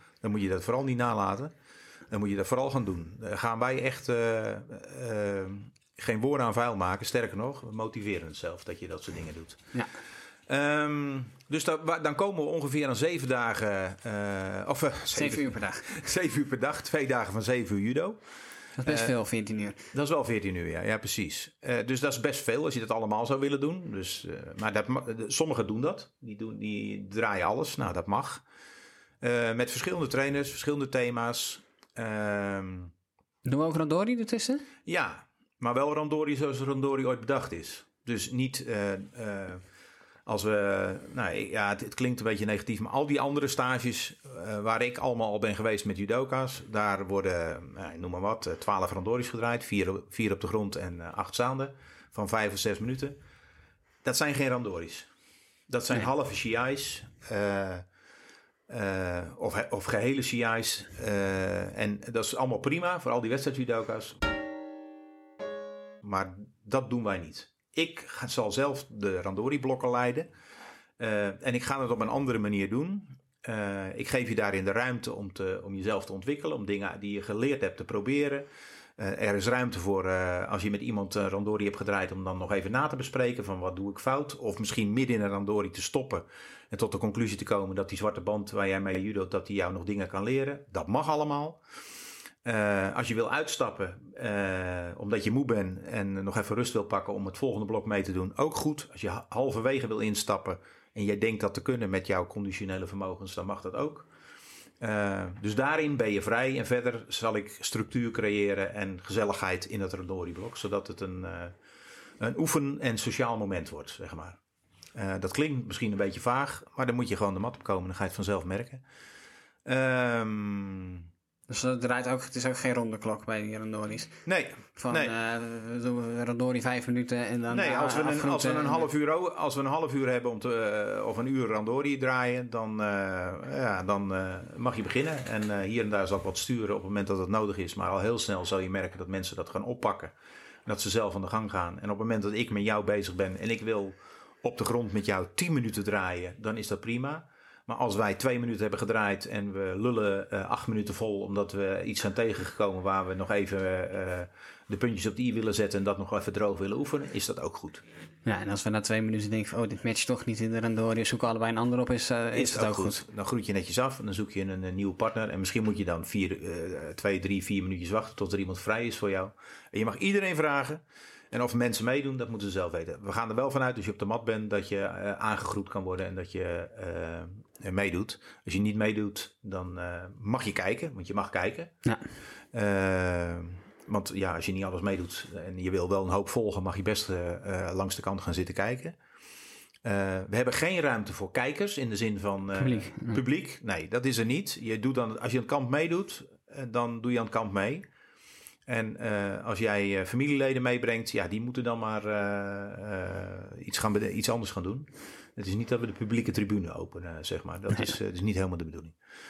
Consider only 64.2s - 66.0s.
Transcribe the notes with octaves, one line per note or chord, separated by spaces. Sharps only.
D4 D#4 G4 A#4 C#5
G#3 C#5